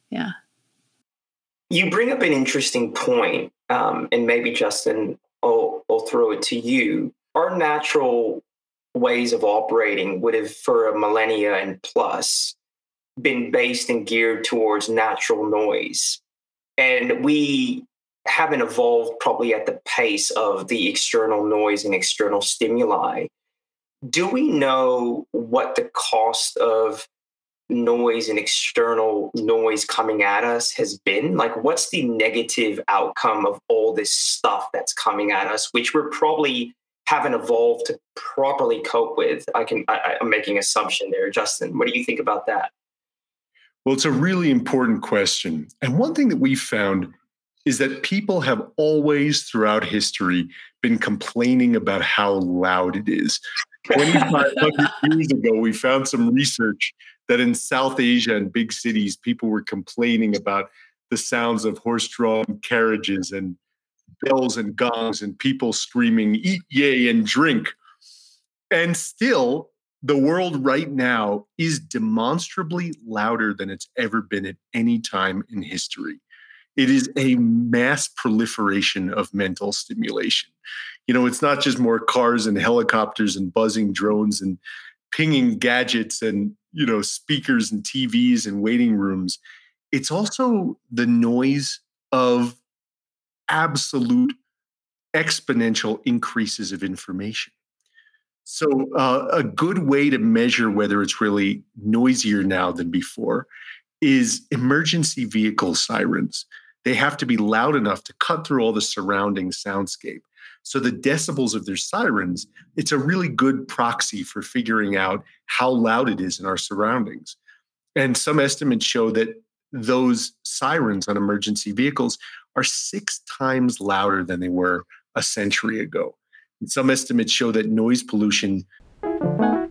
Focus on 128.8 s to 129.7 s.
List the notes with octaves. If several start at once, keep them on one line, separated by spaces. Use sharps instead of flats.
E4 F4 G#4
D3 F3 D4
A3 B3 D#4 F#5 G#5
E4 F#4